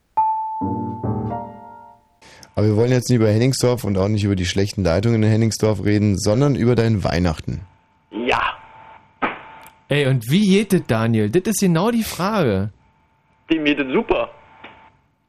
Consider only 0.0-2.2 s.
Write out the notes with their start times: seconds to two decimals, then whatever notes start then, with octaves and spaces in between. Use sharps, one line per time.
0.17 A5
0.61 G2 A#2
1.03 D#1 G#2
1.30 D5 F5 A#5